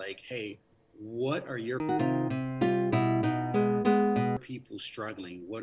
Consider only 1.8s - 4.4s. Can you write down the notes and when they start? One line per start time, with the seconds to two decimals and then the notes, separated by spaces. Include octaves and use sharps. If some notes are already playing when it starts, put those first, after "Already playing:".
Already playing: D#3
1.89 F#4
1.99 C3 F4
2.30 C3
2.61 G3 F4
2.92 B2 E4
3.23 B2 D#4
3.54 G#3 B3
3.85 G#3 B3
4.16 B2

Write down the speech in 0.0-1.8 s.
like, hey, what are your